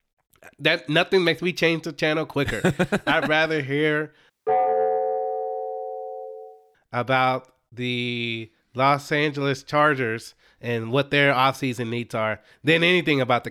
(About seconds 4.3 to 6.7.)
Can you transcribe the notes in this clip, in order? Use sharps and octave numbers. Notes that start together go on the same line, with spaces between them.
A4 C5 F#5 A5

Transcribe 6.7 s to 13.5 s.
about the Los Angeles Chargers and what their offseason needs are than anything about the